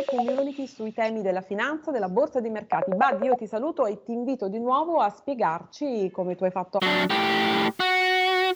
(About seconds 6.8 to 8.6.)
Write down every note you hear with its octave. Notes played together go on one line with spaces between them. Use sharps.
F#3 D4
A2 G4
F#4